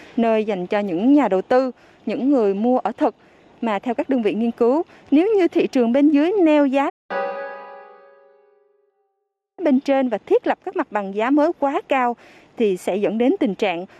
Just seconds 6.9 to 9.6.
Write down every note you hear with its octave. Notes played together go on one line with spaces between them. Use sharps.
G4 G#4 B4 C#5